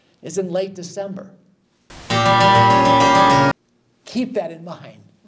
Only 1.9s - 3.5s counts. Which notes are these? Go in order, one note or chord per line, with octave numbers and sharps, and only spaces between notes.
A#2 G4
G3
G3
A#2
C#4
G3
A#3 G4
G3 G#4
C#3 A#4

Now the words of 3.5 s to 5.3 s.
Keep that in mind.